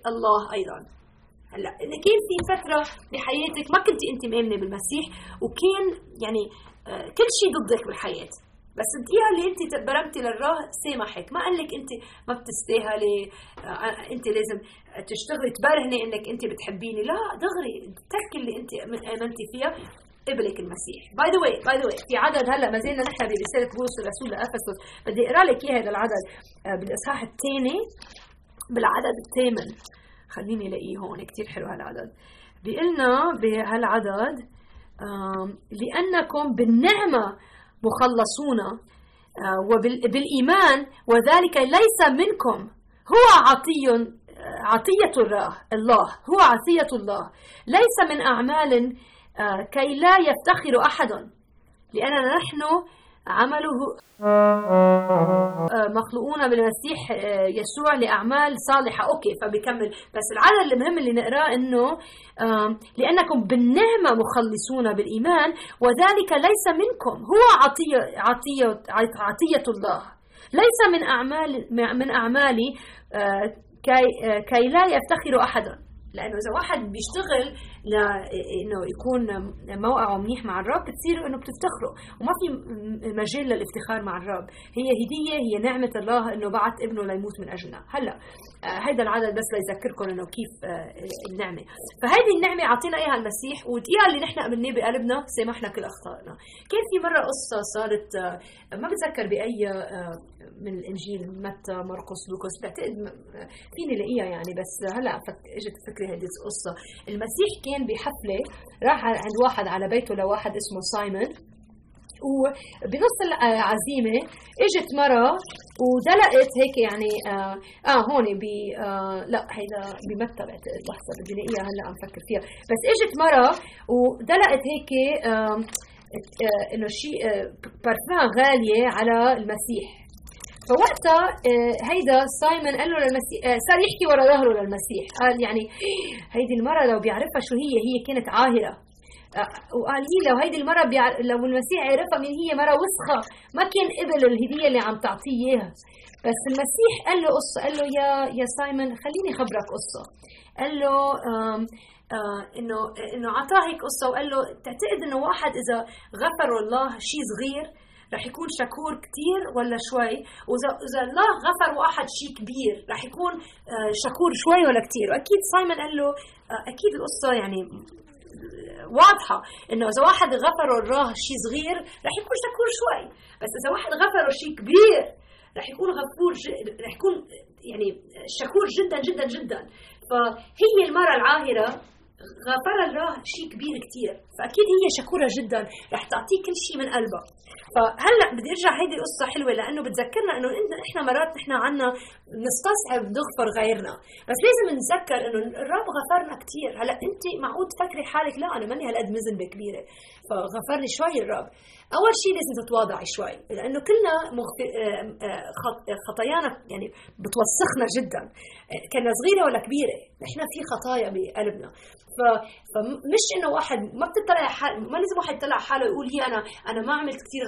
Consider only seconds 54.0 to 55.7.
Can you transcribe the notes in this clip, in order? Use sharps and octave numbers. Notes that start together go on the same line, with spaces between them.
G#3
F#3
F#3
E3
F#3
E3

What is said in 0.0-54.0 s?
الله أيضا. هلأ كان في فترة بحياتك ما كنت أنت مؤمنة بالمسيح؟ وكان يعني uh, كل شيء ضدك بالحياة. بس الدقيقة اللي انت برمتي للراه سامحك. ما قال لك انت ما بتستاهلي آه، انت لازم تشتغلي تبرهني انك انت بتحبيني. لا دغري التركه اللي انت امنتي فيها قبلك المسيح. by the way by the way في عدد هلا ما زلنا نحن برسالة بولس الرسول لافسس بدي أقرأ لك اياه هذا العدد آه، بالإصحاح الثاني بالعدد الثامن. خليني ألاقيه هون كثير حلو هالعدد. بيقلنا بهالعدد لأنكم بالنعمة مخلصون آه، وبالإيمان وذلك ليس منكم. هو عطي آه، عطية الله هو عطية الله. ليس من أعمال آه، كي لا يفتخر أحد. لأننا نحن عمله